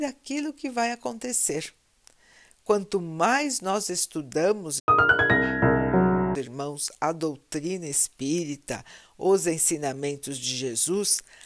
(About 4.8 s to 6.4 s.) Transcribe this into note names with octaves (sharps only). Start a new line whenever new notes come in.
D#6
F6
F#6
G#6
C2 A#6
C2
F#3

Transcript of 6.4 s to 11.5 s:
irmãos, a doutrina espírita, os ensinamentos de Jesus,